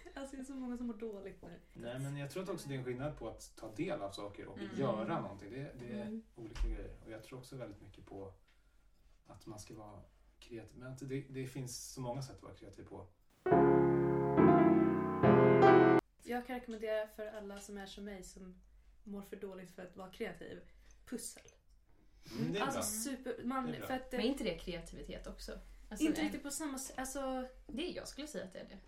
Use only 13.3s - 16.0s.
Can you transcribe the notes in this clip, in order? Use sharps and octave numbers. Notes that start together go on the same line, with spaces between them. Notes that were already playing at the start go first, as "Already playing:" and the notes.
F#4
C#2 C#3 F3 G#3 F4
F#2 D#3 F#3 A3 E4
F4
E4
C2 C3 F3 G#3
G4
E4 F#4